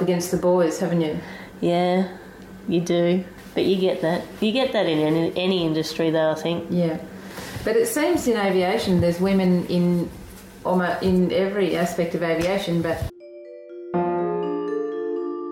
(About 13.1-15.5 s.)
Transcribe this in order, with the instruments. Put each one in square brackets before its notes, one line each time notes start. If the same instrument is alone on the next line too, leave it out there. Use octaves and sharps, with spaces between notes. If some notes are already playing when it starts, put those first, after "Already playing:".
Already playing: [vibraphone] F4
D5
B4
F4
[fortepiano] F3 [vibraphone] D5
[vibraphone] G#4
D4
A4
F4
D4